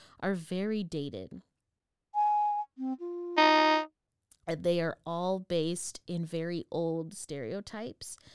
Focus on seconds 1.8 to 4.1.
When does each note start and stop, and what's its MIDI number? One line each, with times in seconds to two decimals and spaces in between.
2.15 2.61 80
2.78 2.93 60
3.00 3.77 65
3.38 3.79 63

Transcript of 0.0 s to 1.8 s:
are very dated.